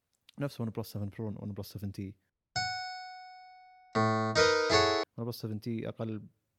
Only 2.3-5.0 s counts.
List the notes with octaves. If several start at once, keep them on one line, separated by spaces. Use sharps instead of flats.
F#5
A2
D#4 A#4 B4 D#5
E4 G#4 A4 C#5 F#5